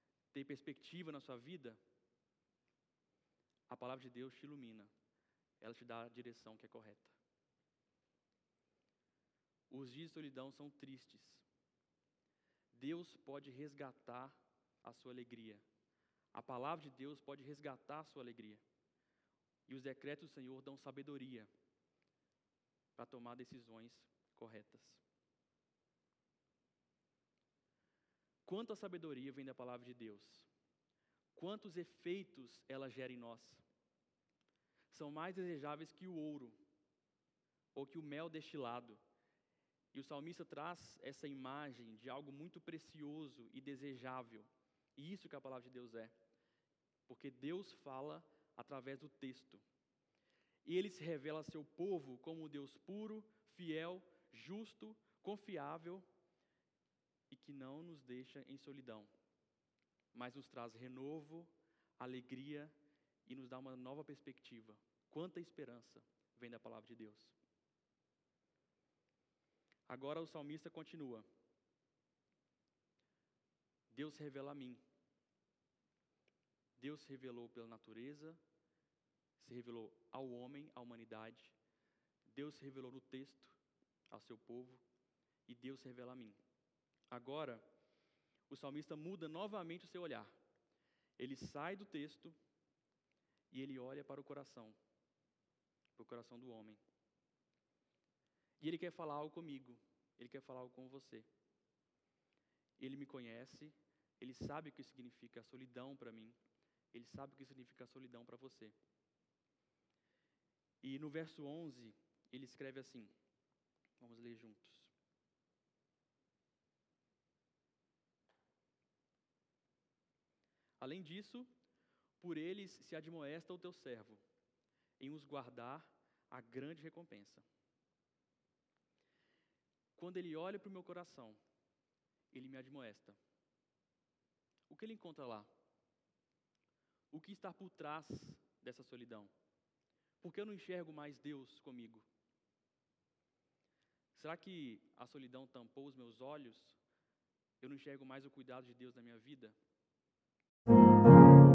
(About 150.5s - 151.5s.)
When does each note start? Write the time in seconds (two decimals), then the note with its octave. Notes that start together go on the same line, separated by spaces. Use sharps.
150.67 G#2 F3 A#3
151.04 F2 C#3 F3 A#3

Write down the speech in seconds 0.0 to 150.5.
ter perspectiva na sua vida? A palavra de Deus te ilumina. Ela te dá a direção que é correta. Os dias de solidão são tristes. Deus pode resgatar a sua alegria. A palavra de Deus pode resgatar a sua alegria. E os decretos do Senhor dão sabedoria para tomar decisões corretas. Quanta sabedoria vem da palavra de Deus? Quantos efeitos ela gera em nós? São mais desejáveis que o ouro ou que o mel destilado. E o salmista traz essa imagem de algo muito precioso e desejável. E isso que a palavra de Deus é. Porque Deus fala através do texto. Ele se revela a seu povo como Deus puro, fiel, justo, confiável e que não nos deixa em solidão, mas nos traz renovo, alegria e nos dá uma nova perspectiva. Quanta esperança vem da palavra de Deus. Agora o salmista continua. Deus revela a mim. Deus revelou pela natureza, se revelou ao homem, à humanidade. Deus revelou no texto ao seu povo e Deus revela a mim. Agora, o salmista muda novamente o seu olhar. Ele sai do texto e ele olha para o coração, para o coração do homem. E ele quer falar algo comigo, ele quer falar algo com você. Ele me conhece, ele sabe o que significa a solidão para mim, ele sabe o que significa a solidão para você. E no verso 11, ele escreve assim: vamos ler juntos. Além disso, por eles se admoesta o teu servo, em os guardar a grande recompensa. Quando ele olha para o meu coração, ele me admoesta. O que ele encontra lá? O que está por trás dessa solidão? Porque eu não enxergo mais Deus comigo. Será que a solidão tampou os meus olhos? Eu não enxergo mais o cuidado de Deus na minha vida?